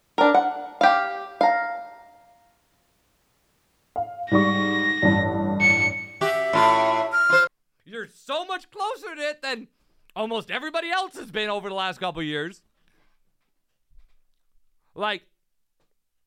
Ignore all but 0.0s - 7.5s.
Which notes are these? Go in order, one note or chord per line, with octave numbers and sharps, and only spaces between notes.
D4 A#4
F#5
G4 F5
F5 A#5
F5
G#2 G3 C#6 A#6
A1 G2
C#7
F#4 G4 E5
A2 F4 F#4
F6
F4 C5